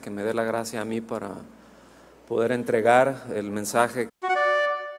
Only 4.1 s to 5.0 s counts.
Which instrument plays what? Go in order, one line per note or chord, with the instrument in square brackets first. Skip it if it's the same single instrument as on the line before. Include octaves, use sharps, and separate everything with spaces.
[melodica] F#4
F#5
D5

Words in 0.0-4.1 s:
que me dé la gracia a mí para poder entregar el mensaje